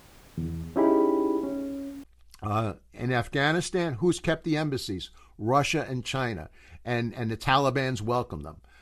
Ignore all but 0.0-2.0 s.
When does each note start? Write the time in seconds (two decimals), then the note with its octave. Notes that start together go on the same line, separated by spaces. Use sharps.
0.38 E2
0.76 C#4 D#4 E4 G4 G#4 B5
1.43 C#4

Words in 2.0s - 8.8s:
Uh, in Afghanistan, who's kept the embassies? Russia and China, and, and the Taliban's welcome them.